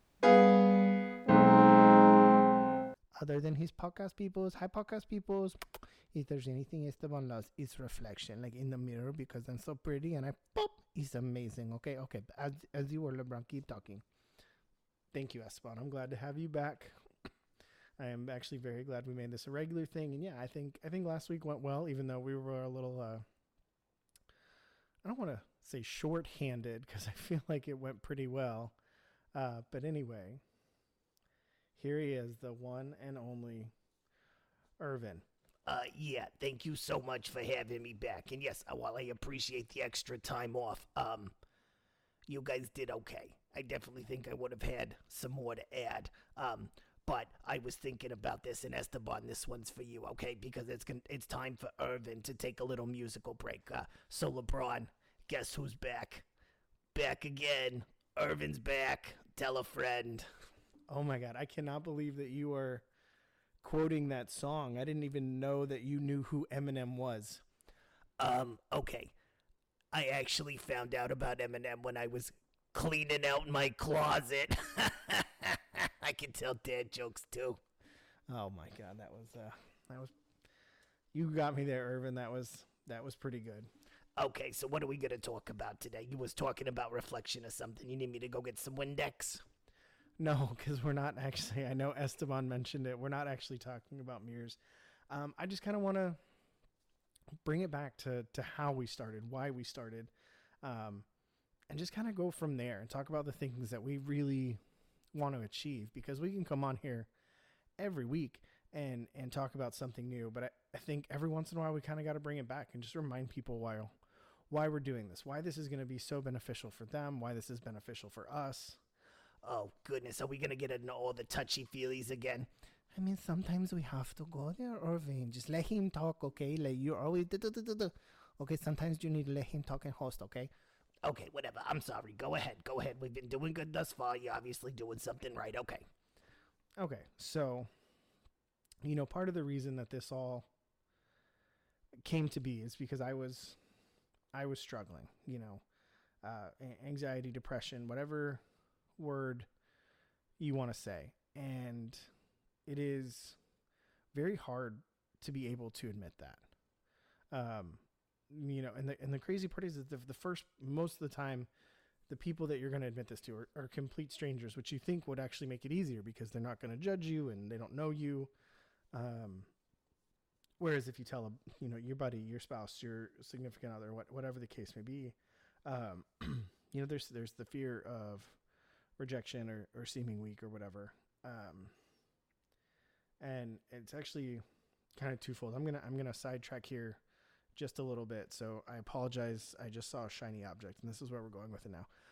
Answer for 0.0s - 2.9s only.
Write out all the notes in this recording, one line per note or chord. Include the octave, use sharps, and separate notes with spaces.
G3 B3 G#4 F5
B1 G#3 C4 D#4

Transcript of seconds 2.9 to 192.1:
other than his podcast peoples, hi podcast peoples, if there's anything Esteban loves, it's reflection, like in the mirror, because I'm so pretty and I pop, it's amazing. Okay, okay. As, as you were, LeBron, keep talking. Thank you, Esteban. I'm glad to have you back. I am actually very glad we made this a regular thing. And yeah, I think I think last week went well, even though we were a little uh I don't want to say short-handed because I feel like it went pretty well. Uh, but anyway, here he is, the one and only Irvin. Uh, yeah, thank you so much for having me back. And yes, while I appreciate the extra time off, um, you guys did okay. I definitely think I would have had some more to add. Um, but I was thinking about this, and Esteban, this one's for you, okay? Because it's con- it's time for Irvin to take a little musical break. Uh, so LeBron, guess who's back? Back again. Irvin's back. Tell a friend. Oh my god, I cannot believe that you are quoting that song. I didn't even know that you knew who Eminem was. Um, okay. I actually found out about Eminem when I was cleaning out my closet. I can tell dad jokes too. Oh my god, that was uh that was you got me there, Irvin. That was that was pretty good. Okay, so what are we gonna talk about today? You was talking about reflection or something. You need me to go get some Windex? No, because we're not actually. I know Esteban mentioned it. We're not actually talking about mirrors. Um, I just kind of want to bring it back to to how we started, why we started, um, and just kind of go from there and talk about the things that we really want to achieve. Because we can come on here every week and and talk about something new, but I, I think every once in a while we kind of got to bring it back and just remind people why why we're doing this, why this is going to be so beneficial for them, why this is beneficial for us. Oh goodness, are we gonna get into all the touchy feelies again? I mean, sometimes we have to go there, Irvin. Just let him talk, okay? Like you're always okay. Sometimes you need to let him talk and host, okay? Okay, whatever. I'm sorry. Go ahead. Go ahead. We've been doing good thus far. You're obviously doing something right. Okay. Okay, so you know, part of the reason that this all came to be is because I was I was struggling, you know, uh, anxiety, depression, whatever word you want to say, and it is very hard to be able to admit that. Um, you know, and the and the crazy part is that the, the first most of the time, the people that you're going to admit this to are, are complete strangers, which you think would actually make it easier because they're not going to judge you and they don't know you. Um, whereas if you tell a you know your buddy, your spouse, your significant other, what whatever the case may be, um, you know, there's there's the fear of rejection or, or seeming weak or whatever. Um, and it's actually kind of twofold. I'm gonna I'm gonna sidetrack here just a little bit. So I apologize. I just saw a shiny object, and this is where we're going with it now.